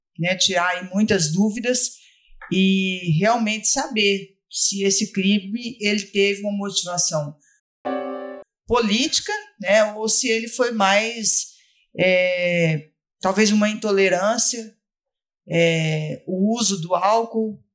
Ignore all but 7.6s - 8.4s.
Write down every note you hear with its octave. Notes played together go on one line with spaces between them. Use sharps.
C4 G4 C#5 D5 F#5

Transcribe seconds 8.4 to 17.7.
política, né, ou se ele foi mais é, talvez uma intolerância é, o uso do álcool,